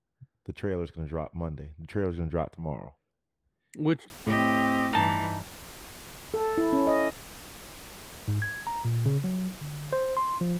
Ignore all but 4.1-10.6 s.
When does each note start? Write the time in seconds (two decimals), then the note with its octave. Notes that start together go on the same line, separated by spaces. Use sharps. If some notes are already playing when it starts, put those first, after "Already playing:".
4.26 A2 C4 G4 D#5
4.93 G2 E3 D#4 A5
6.34 A4
6.58 E4
6.73 C#4
6.87 D#5
8.28 G#2
8.42 G#6
8.67 A#5
8.85 A#2
9.06 C#3
9.24 F#3
9.61 D3
9.93 C5
10.17 C6
10.41 F3